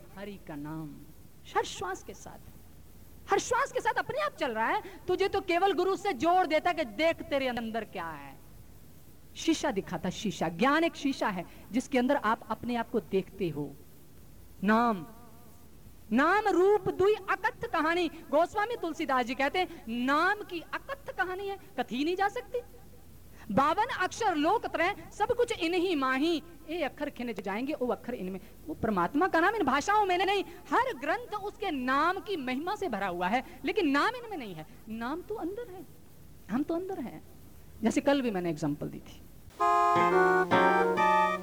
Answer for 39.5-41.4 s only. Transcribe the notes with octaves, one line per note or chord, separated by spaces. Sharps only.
F4 G#4
F3 C5
D4 F#4 A#4
F#3 C#4 D#4 F4 G4 A4 G5
A#4
D5 D#5 A5 D6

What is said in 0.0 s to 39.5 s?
हरि का नाम, हर श्वास के साथ। हर श्वास के साथ अपने आप चल रहा है, तुझे तो केवल गुरु से जोड़ देता कि देख तेरे अंदर क्या है। शीशा दिखाता, शीशा। ज्ञान एक शीशा है, जिसके अंदर आप अपने आप को देखते हो। नाम। नाम रूप दुई अकथ कहानी। गोस्वामी तुलसीदास जी कहते हैं, नाम की अकथ कहानी है, कथी नहीं जा सकती? बावन अक्षर लोक त्रय सब कुछ इन्हीं माही। ये अक्षर खिन जाएँगे वो अक्षर इनमें। वो परमात्मा का नाम इन भाषाओं में नहीं, हर ग्रंथ उसके नाम की महिमा से भरा हुआ है, लेकिन नाम इनमें नहीं है। नाम तो अंदर है। हम तो अंदर है। जैसे कल भी मैंने एग्ज़ाम्पल दी थी।